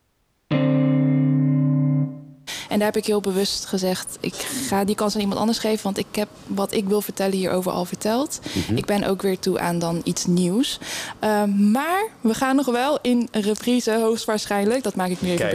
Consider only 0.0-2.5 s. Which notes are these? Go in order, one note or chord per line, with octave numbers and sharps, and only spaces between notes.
D3 C4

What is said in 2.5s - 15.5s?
En daar heb ik heel bewust gezegd, ik ga die kans aan iemand anders geven, want ik heb wat ik wil vertellen hierover al verteld. Ik ben ook weer toe aan dan iets nieuws. Ehm, maar we gaan nog wel in reprise, hoogstwaarschijnlijk, dat maak ik nu even Kijk.